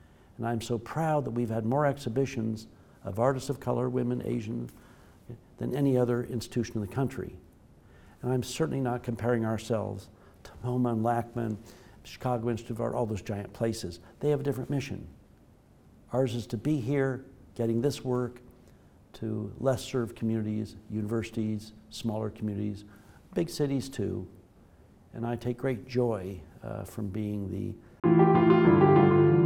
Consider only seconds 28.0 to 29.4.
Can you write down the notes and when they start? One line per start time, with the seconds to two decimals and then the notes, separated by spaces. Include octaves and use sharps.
28.04 A2 E3 F4
28.19 G4
28.34 A2 E3 F4
28.50 F4
28.65 G2 D3 E4
28.81 G4
28.96 G2 D3 F4
29.11 F4
29.29 E3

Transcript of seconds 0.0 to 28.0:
And I'm so proud that we've had more exhibitions of artists of color, women, Asian, than any other institution in the country. And I'm certainly not comparing ourselves to MoMA and LACMA, Chicago Institute of Art, all those giant places. They have a different mission. Ours is to be here, getting this work to less served communities, universities, smaller communities, big cities too. And I take great joy uh, from being the